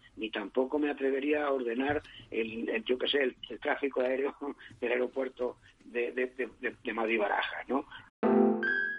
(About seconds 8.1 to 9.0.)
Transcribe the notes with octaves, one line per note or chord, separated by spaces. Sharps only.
A3 B3 F4 G4
G6 G#6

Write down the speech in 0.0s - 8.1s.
Ni tampoco me atrevería a ordenar el, yo qué sé, el, tráfico aéreo del aeropuerto de, de, de Madrid Baraja, ¿no?